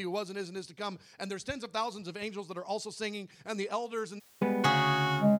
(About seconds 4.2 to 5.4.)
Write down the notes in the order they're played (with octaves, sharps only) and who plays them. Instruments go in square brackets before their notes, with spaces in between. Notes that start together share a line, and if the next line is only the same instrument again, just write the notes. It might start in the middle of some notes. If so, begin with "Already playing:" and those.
[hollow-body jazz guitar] G3 G#3 B3
[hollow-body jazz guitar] D2 [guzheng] C#3 G#4 [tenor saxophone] F#4
[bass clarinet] G#3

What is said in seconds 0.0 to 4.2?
who was and is and is to come. And there's tens of thousands of angels that are also singing, and the elders and